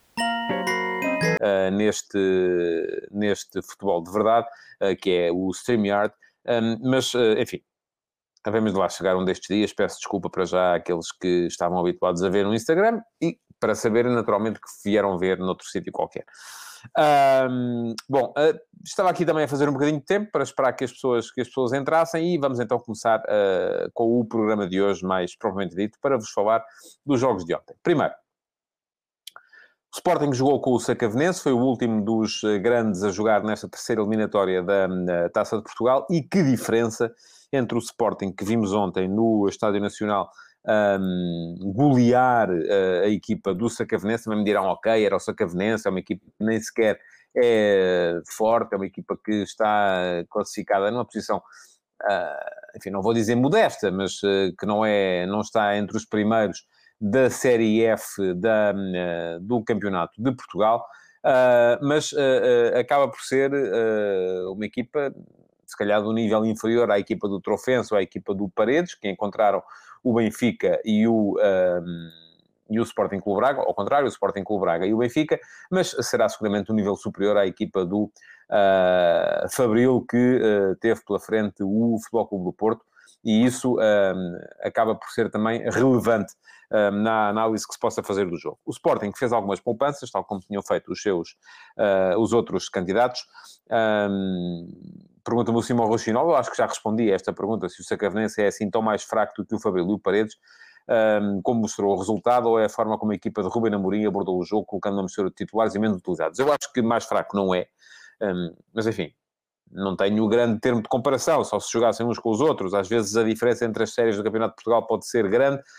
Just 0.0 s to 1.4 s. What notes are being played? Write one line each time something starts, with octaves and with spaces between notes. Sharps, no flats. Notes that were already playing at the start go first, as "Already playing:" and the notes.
A#3 F5 A#5 A#6 F#7
F#3 D4 G4 C5 C#5
F#4 A#4 B5 A#6 C7
C4 C#4 C5 D#5 D#7
E3 F#3 A4 B4 G#6 A#6 C7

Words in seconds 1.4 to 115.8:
neste, neste futebol de verdade, que é o StreamYard. Um, mas, uh, enfim, Havemos de lá chegar um destes dias. Peço desculpa para já àqueles que estavam habituados a ver no Instagram e para saberem naturalmente que vieram ver noutro sítio qualquer. Um, bom, uh, estava aqui também a fazer um bocadinho de tempo para esperar que as pessoas, que as pessoas entrassem e vamos então começar uh, com o programa de hoje, mais propriamente dito, para vos falar dos jogos de ontem. Primeiro, o Sporting jogou com o Sacavenense, foi o último dos eh, grandes a jogar nesta terceira eliminatória da Taça de Portugal. E que diferença entre o Sporting que vimos ontem no Estádio Nacional um, golear uh, a equipa do Sacavenense, também me dirão, ok, era o Sacavenense, é uma equipa que nem sequer é forte, é uma equipa que está classificada numa posição, uh, enfim, não vou dizer modesta, mas uh, que não, é, não está entre os primeiros da Série F da, do Campeonato de Portugal. mas acaba por ser uma equipa se calhar do nível inferior à equipa do Trofenso à equipa do Paredes, que encontraram o Benfica e o, e o Sporting Clube Braga, ao contrário, o Sporting Clube Braga e o Benfica, mas será seguramente um nível superior à equipa do uh, Fabril, que uh, teve pela frente o Futebol Clube do Porto, e isso um, acaba por ser também relevante um, na análise que se possa fazer do jogo. O Sporting fez algumas poupanças, tal como tinham feito os seus, uh, os outros candidatos, um, Pergunta-me o Simão Rochinol, eu acho que já respondi a esta pergunta, se o Sacavenense é assim tão mais fraco do que o Fabrício Paredes, como mostrou o resultado, ou é a forma como a equipa de Ruben Amorim abordou o jogo, colocando uma mistura de titulares e menos utilizados. Eu acho que mais fraco não é, mas enfim, não tenho grande termo de comparação, só se jogassem uns com os outros. Às vezes a diferença entre as séries do Campeonato de Portugal pode ser grande,